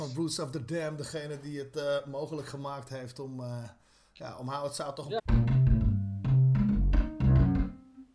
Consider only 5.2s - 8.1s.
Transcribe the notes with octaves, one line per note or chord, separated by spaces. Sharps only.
A#2
C3
A2
G2
C3
G#3
F#1
D#4
C2
F#2
C4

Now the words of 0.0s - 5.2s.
van Bruce of the Dam. Degene die het eh, mogelijk gemaakt heeft om, eh ja, om Howard South toch een Ja.